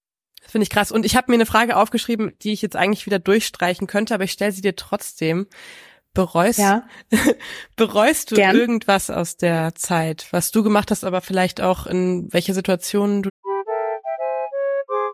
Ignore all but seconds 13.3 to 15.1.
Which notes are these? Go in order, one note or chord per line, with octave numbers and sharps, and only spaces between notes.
G4 B5
A4 A#4 E5 G5
E5 G5
C5 E5 G#5
C#5
G#4 C5 C6 D6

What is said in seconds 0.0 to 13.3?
Finde ich krass. Und ich habe mir eine Frage aufgeschrieben, die ich jetzt eigentlich wieder durchstreichen könnte, aber ich stelle sie dir trotzdem. Bereust, ja. bereust du Gern. irgendwas aus der Zeit, was du gemacht hast, aber vielleicht auch in welche Situationen du